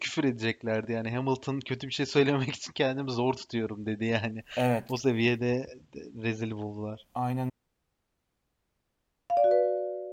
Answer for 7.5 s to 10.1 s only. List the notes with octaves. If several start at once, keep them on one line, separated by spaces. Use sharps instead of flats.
F5
D5
F#4
B4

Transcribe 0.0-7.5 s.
küfür edeceklerdi yani Hamilton kötü bir şey söylemek için kendimi zor tutuyorum dedi yani. Evet. O seviyede rezil buldular. Aynen